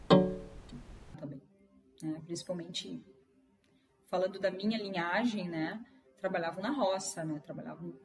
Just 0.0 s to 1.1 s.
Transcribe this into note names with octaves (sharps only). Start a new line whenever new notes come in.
D3 F#3